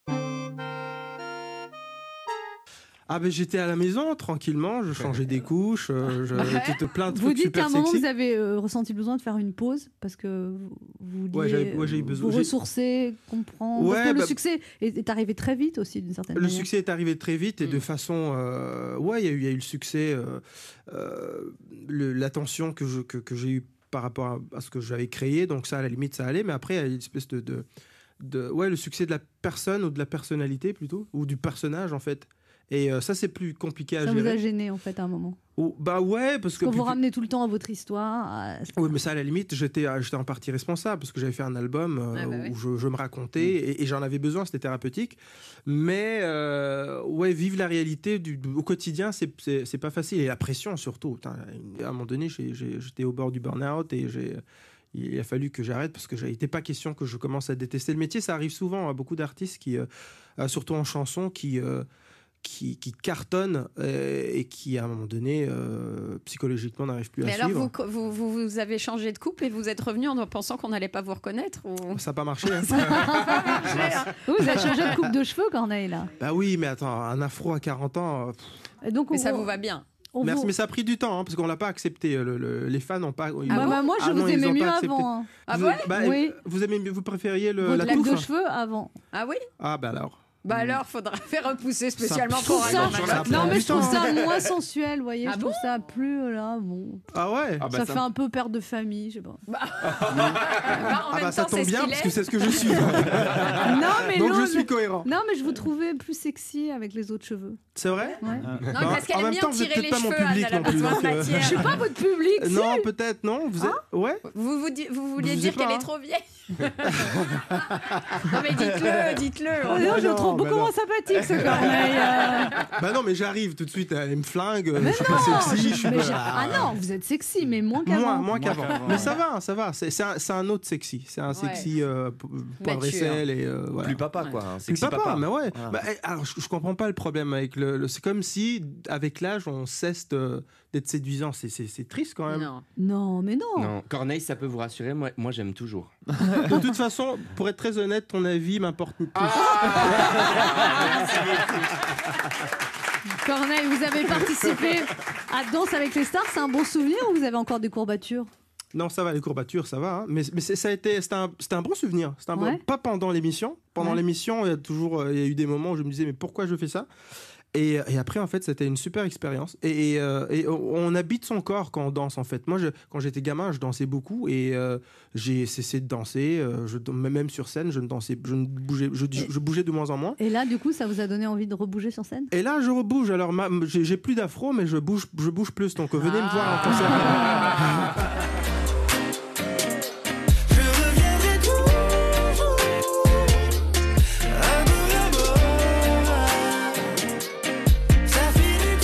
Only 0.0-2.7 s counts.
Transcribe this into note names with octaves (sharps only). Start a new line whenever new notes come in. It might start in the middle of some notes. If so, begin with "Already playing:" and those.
D3 C4 C5 D6
A#4 C5 G5
F4 A#4 F6
D#5
G#4 A4 A#5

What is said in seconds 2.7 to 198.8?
Ah ben j'étais à la maison tranquillement, je changeais des couches, euh, je, plein de Vous trucs dites super qu'à un moment, sexy. vous avez euh, ressenti le besoin de faire une pause parce que vous, vous Ouais, j'avais- ouais, j'ai eu besoin- vous j'ai- ressourcer, comprendre. Ouais, parce que le bah- succès est, est arrivé très vite aussi, d'une certaine Le manière. succès est arrivé très vite et Mm. de façon, euh, ouais, il y, a eu- il y a eu le succès, euh, euh, le- l'attention que je- que, que j'ai eu par rapport à, à ce que j'avais créé, donc ça à la limite ça allait, mais après il y a une espèce de, de, de- ouais, le succès de la personne ou de la personnalité plutôt, ou du personnage en fait. Et euh, ça c'est plus compliqué à Ça vous gérer. a gêné, en fait, à un moment. Ou- bah ouais, parce que Parce que vous ramenez tout le temps à votre histoire. à- Oui, mais ça, à la limite, j'étais euh, j'étais en partie responsable parce que j'avais fait un album euh, Ah bah oui. où je, je me racontais et, et j'en avais besoin, c'était thérapeutique. Mais euh, ouais, vivre la réalité du, au quotidien, c'est- pas facile. Et la pression surtout. Putain, à un moment donné, j'étais au bord du burn-out et j'ai. Il a fallu que j'arrête parce que n'était pas question que je commence à détester le métier. Ça arrive souvent à beaucoup d'artistes qui, euh, surtout en chanson, qui, euh, qui, qui cartonnent euh, et qui, à un moment donné, euh, psychologiquement, n'arrivent plus Mais à alors, suivre. vous, vous, vous, vous avez changé de couple et vous êtes revenu en pensant qu'on n'allait pas vous reconnaître ou... Ça n'a pas marché. hein. Vous avez changé de coupe de cheveux, Corneille, là. Bah oui, mais attends, un afro à 40 ans. euh, Et donc, Mais on- ça vous va bien. on merci, vous- mais ça a pris du temps hein, parce qu'on l'a pas accepté. le- le- les fans n'ont pas. Ah bah, moi, je Ah vous non, aimais mieux avant. hein. Ah vous, ouais? bah, Oui. vous aimez, vous préfériez le, Votre la touffe de cheveux avant. Ah oui? Ah bah alors. Bah alors, faudra faire repousser spécialement pour ça- Non, mais je trouve ça moins sensuel, vous voyez. Ah je trouve ça plus, euh, là, bon. Ah ouais. Ah bah ça, ça- fait un peu père de famille, je sais pas. Bah, en Ah même bah ça temps, c'est tombe ce bien qu'il parce est. que c'est ce que je suis. non, mais Donc je l'autre- suis cohérent. Non, mais je vous trouvais plus sexy avec les autres cheveux. C'est vrai Ouais. Non, Bah, parce qu'elle en aime même bien temps, vous êtes tirer les peut-être pas mon cheveux, Anne, public elle a non plus, besoin de donc, euh, matière. Je suis pas votre public. Non, peut-être non. Vous êtes. Ouais. Vous, vous, di- vous vouliez dire pas, qu'elle hein. est trop vieille Non mais dites-le, dites-le. Oh, non, je le trouve bah beaucoup non. moins sympathique ce Corneille. euh. Bah non, mais j'arrive tout de suite. Elle me flingue. Mais je suis pas non, sexy. Je suis mais pas- j'ai- Ah non, vous êtes sexy, mais moins qu'avant. Moins, moins qu'avant. Mais ça va, ça va. C'est un, autre sexy. C'est un Ouais. sexy euh, poivre et Mature. sel et euh, voilà. Plus papa, quoi. Plus sexy papa, papa. mais ouais. Voilà. Bah, eh, alors, je, je comprends pas le problème avec le. le- c'est comme si, avec l'âge, on cesse d'être séduisant. C'est- triste quand même. Non. Non, mais non. Non, Corneille, ça peut vous rassurer. Moi, moi j'aime toujours. De toute façon, pour être très honnête, ton avis m'importe plus. Corneille, vous avez participé à Danse avec les stars. C'est un bon souvenir ou vous avez encore des courbatures? Non, ça va, les courbatures, ça va. hein. Mais, ça a été, c'était un, un bon souvenir. Un bon- pas pendant l'émission. Pendant Ouais. l'émission, il y a toujours, euh, il y a eu des moments où je me disais, mais pourquoi je fais ça? Et, et après, en fait, c'était une super expérience. Et, et, euh, et on habite son corps quand on danse, en fait. Moi, je, quand j'étais gamin, je dansais beaucoup et euh, j'ai cessé de danser. euh, je, même sur scène, je ne dansais, je ne bougeais, je, je bougeais de moins en moins. Et là, du coup, ça vous a donné envie de rebouger sur scène? Et là, je rebouge. Alors, j'ai plus d'afro, mais je bouge, je bouge plus. Donc, venez me voir en concert.